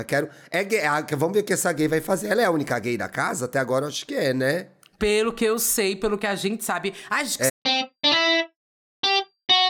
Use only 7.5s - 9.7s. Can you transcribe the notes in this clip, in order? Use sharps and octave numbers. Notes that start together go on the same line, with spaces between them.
C4
D4
E4
G4
F#4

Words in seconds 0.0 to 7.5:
Quero. É gay, ah, vamos ver o que essa gay vai fazer. Ela é a única gay da casa? Até agora eu acho que é, né? Pelo que eu sei, pelo que a gente sabe. Ai, gente, que É.